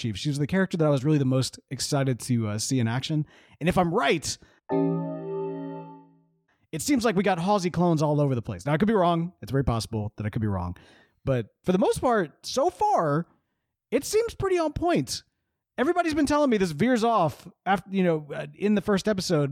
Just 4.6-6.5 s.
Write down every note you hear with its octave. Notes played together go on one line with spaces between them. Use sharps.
E3 C#4 G4 D#5 A5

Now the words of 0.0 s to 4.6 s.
Chief. She was the character that I was really the most excited to uh, see in action. And if I'm right,